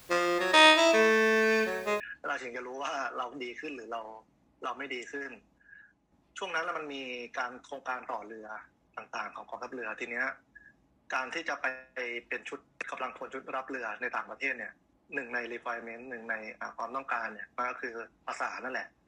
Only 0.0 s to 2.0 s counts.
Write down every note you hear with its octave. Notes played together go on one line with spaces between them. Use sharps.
F3
F#3
D#4
E4
A3
F#3
G#3